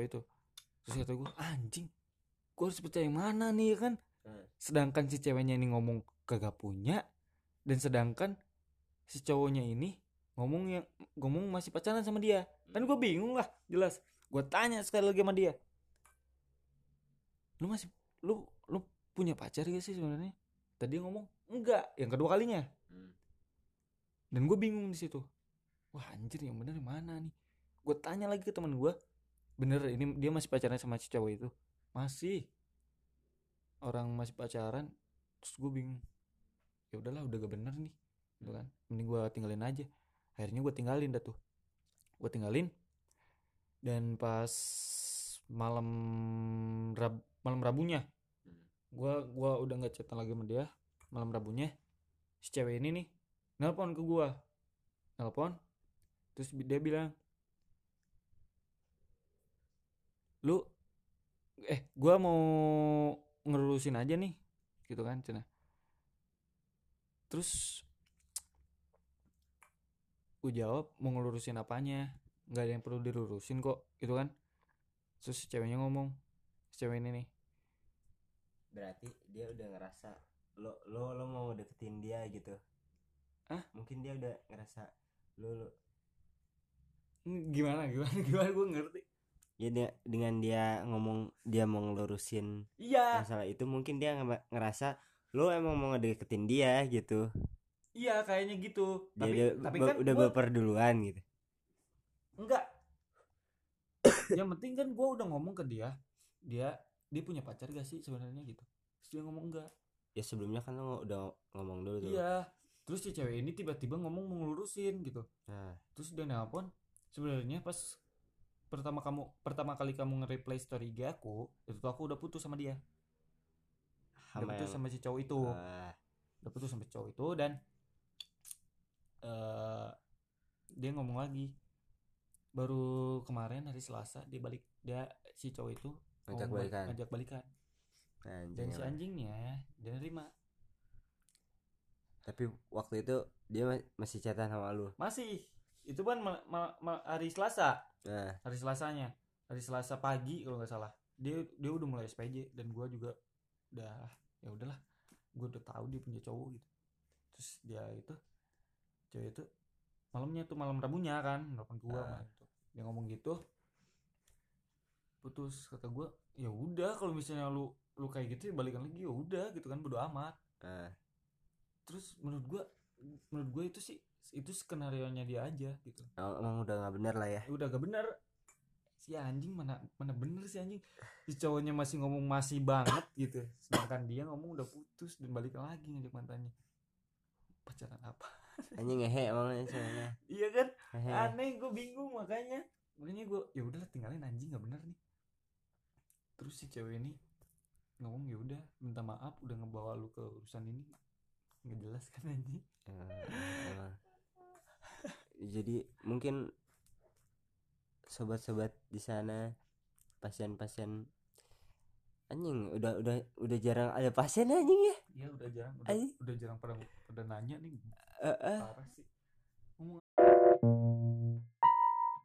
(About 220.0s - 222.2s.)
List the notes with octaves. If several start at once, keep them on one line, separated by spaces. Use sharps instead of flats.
F4 F#4 B4 D5 D#5 F5
A#2
A#5 B5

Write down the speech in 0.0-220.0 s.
itu. Terus kata gua anjing gua harus percaya yang mana nih ya kan? Hmm. sedangkan si ceweknya ini ngomong kagak punya dan sedangkan si cowoknya ini ngomong yang ngomong masih pacaran sama dia. Kan gue bingung lah jelas. Gue tanya sekali lagi sama dia. Lu masih lu lu punya pacar gak sih sebenarnya? Tadi ngomong enggak yang kedua kalinya. Hmm. dan gue bingung di situ. Wah anjir yang bener yang mana nih? Gue tanya lagi ke teman gue bener ini dia masih pacaran sama si cowok itu masih. Orang masih pacaran terus gue bingung. Ya udahlah udah gak bener nih gitu kan. Mending gue tinggalin aja. Akhirnya gue tinggalin dah tuh. Gue tinggalin dan pas malam rab malam rabunya gue gua udah nggak chatan lagi sama dia. Malam rabunya si cewek ini nih nelpon ke gue nelpon terus dia bilang lu eh gua mau ngelurusin aja nih gitu kan cina. Terus gue jawab mau ngelurusin apanya? Nggak ada yang perlu dilurusin kok gitu kan? Terus si ceweknya ngomong si cewek ini nih. Berarti dia udah ngerasa lo lo lo mau deketin dia gitu. Hah? mungkin dia udah ngerasa lo lo "Hmm, gimana gimana gimana? Gue ngerti ya dia, dengan dia ngomong dia mau ngelurusin iya. masalah itu mungkin dia nge- ngerasa lo emang mau ngedeketin dia gitu. Iya kayaknya gitu. Dia, tapi dia tapi kan udah gua- baper duluan gitu. Enggak. Yang penting kan gue udah ngomong ke dia dia dia punya pacar gak sih sebenarnya gitu. Terus dia ngomong enggak. Ya sebelumnya kan lo udah ngomong dulu tuh. Iya. Terus si cewek ini tiba-tiba ngomong mau ngelurusin gitu. Nah. Terus dia nelpon sebenarnya pas pertama kamu pertama kali kamu nge-replay story aku itu tuh aku udah putus sama dia. Udah sama putus yang sama si cowok itu. Ah, udah putus sama si cowok itu dan eh dia ngomong lagi baru kemarin hari Selasa dia balik dia si cowok itu ngajak balikan. ngajak balikan. Anjing dan si anjingnya dia nerima. Tapi waktu itu dia ma- masih chatan sama lu? Masih. Itu kan hari Selasa nah. Hari Selasanya. Hari Selasa pagi kalau nggak salah. Dia dia udah mulai SPJ dan gua juga udah ya udahlah. Gua udah tahu dia punya cowok gitu. Terus dia itu cewek itu malamnya tuh malam Rabunya kan nelfon ke gua Ah. malam itu dia ngomong gitu. Putus kata gua ya udah kalau misalnya lu lu kayak gitu ya balikan lagi. Ya udah gitu kan bodo amat. Nah terus menurut gua menurut gua itu sih itu skenario nya dia aja gitu. Em- emang udah nggak bener lah ya? Udah gak bener. Si anjing mana mana bener si anjing? Si cowoknya masih ngomong masih banget gitu. Sedangkan dia ngomong udah putus dan balik lagi ngajak mantannya. Pacaran apa? Anjing ngehe emangnya ceweknya. Iya kan? Ngehe. aneh gue bingung makanya. Makanya gue ya udahlah tinggalin anjing gak bener nih. Terus si cewek ini ngomong ya udah minta maaf udah ngebawa lu ke urusan ini. Nggak jelas kan anjing. Jadi mungkin sobat-sobat di sana pasien-pasien anjing udah udah udah jarang ada pasien anjing ya? Iya udah jarang udah, Anjing. udah jarang pada pada nanya nih. Eh, eh. parah sih. Ngomong